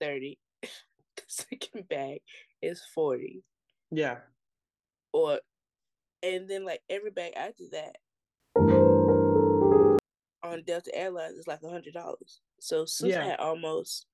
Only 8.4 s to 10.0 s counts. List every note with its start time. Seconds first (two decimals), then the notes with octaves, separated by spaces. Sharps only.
8.56 G2 E3 A3 D4 A#4
8.70 C5
8.82 B4
9.08 A#4
9.35 A4
9.61 G4
9.71 G#4
9.80 G4